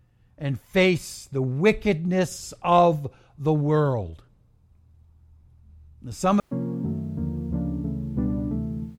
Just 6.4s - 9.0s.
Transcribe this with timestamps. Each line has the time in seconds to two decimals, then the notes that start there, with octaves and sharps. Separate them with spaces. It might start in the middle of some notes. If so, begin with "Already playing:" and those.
6.51 C3 F3 A#3 C#4
6.84 F#2 D#3 F#3 A3
7.17 D#2 D3 F3 A#3
7.51 D2 C#3 F3 A#3 D4
7.83 D2 C#3 E3 A3
8.17 C#2 B2 G3 B3 D4
8.50 D2 C3 E3 A3